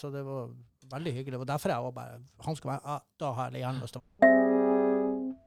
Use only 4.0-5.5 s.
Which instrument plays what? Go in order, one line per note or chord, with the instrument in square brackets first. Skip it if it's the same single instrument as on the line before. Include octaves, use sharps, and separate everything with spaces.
[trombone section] G3 G#4 [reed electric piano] C4 [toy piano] E5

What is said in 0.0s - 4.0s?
Så det var veldig hyggelig. og derfor derfor jeg bare han skal være, ja, Da har jeg gjerne lyst til